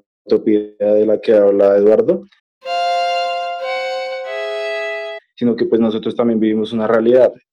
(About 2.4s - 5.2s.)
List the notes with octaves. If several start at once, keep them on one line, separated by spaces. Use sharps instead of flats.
C5 F5
C5 F#5
G#4 E5